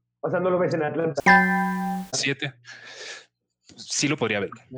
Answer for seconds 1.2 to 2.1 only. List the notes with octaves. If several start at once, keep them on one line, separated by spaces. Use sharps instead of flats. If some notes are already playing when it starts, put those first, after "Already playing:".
F#3 G5 B5 G6 A6 C7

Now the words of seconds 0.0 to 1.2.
O sea, no lo ves en Atlanta.